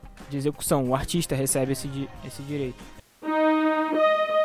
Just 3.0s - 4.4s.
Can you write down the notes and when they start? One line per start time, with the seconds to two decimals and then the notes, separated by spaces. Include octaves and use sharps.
3.24 D#4
3.96 D#5